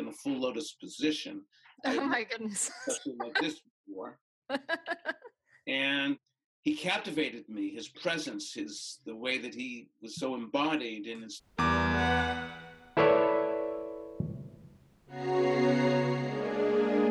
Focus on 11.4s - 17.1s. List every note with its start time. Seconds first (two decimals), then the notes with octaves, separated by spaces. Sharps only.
11.58 E2 G3 A#4 D6
11.94 B4 F#5
12.97 E4 A4 B4 C#5 D5 E5
15.05 C#3 B3 F#4 C#5 A#5 C7
16.17 G#3 A#3 D4 G#4